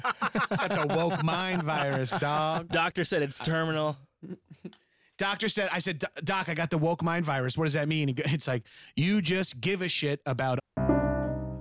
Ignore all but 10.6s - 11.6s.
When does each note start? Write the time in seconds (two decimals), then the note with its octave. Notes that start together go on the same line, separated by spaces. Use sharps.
10.77 C2
10.89 D4
11.02 C2
11.26 C2 D#4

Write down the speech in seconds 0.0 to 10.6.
got the woke mind virus, dog. Doctor said it's terminal. Doctor said, I said, Doc, I got the woke mind virus. What does that mean? It's like, you just give a shit about